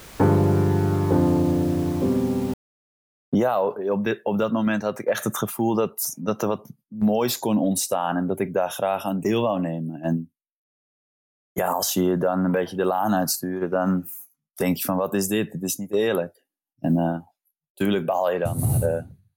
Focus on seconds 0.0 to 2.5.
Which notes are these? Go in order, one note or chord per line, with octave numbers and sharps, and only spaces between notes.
G2 D3 F3 G#3
F2 D3 F3
B2 G3 C4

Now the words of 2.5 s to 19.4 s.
Ja, op, dit, op dat moment had ik echt het gevoel dat, dat er wat moois kon ontstaan. En dat ik daar graag aan deel wou nemen. En ja, als je je dan een beetje de laan uitsturen, dan denk je van wat is dit? Dit is niet eerlijk. En eh tuurlijk baal je dan, maar eh,